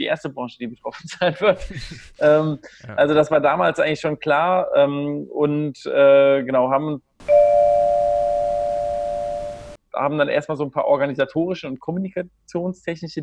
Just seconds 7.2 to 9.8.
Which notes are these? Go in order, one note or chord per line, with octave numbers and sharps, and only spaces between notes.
D5 F5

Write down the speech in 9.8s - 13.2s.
haben dann erstmal so ein paar organisatorische und kommunikationstechnische